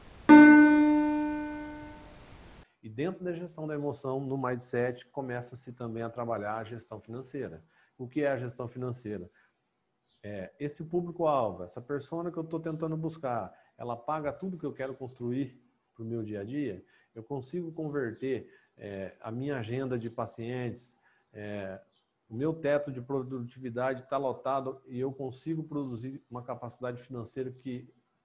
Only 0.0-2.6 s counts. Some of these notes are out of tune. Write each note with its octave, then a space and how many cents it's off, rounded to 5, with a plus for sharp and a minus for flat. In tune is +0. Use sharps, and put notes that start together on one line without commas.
D4 +35